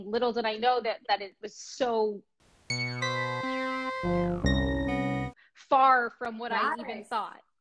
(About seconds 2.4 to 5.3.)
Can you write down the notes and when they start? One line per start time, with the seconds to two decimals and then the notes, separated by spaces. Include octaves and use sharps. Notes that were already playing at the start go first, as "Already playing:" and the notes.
2.70 B2 C#7
3.02 C5 B6
3.43 C4
4.03 G1 F3
4.44 C2 C#4 A#6
4.88 B3